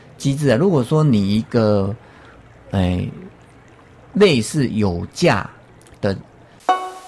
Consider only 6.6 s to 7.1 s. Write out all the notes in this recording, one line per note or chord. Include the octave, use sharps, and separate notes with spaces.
F#4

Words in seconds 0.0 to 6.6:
机制啊。如果说你一个，哎，类似有价的